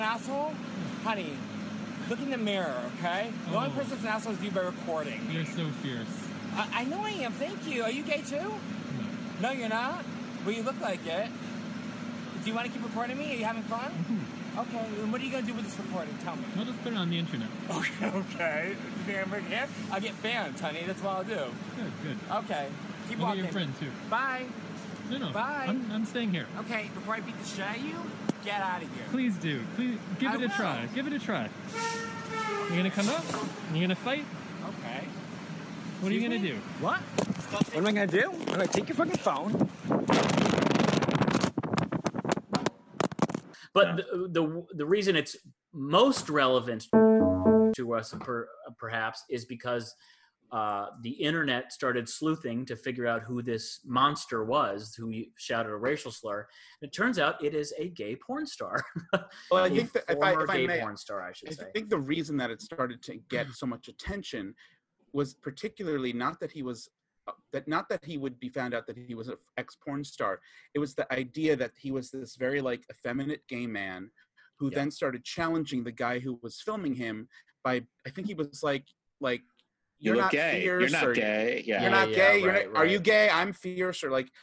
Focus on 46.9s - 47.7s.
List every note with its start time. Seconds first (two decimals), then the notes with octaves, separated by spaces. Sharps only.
46.93 A3
47.20 F#2
47.46 A3